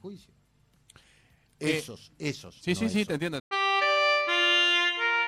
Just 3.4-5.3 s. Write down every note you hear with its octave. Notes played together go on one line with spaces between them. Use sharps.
G4
D5
F4
A#4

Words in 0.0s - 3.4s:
juicio. Eh, Esos, esos. Sí, no sí, sí, te entiendo,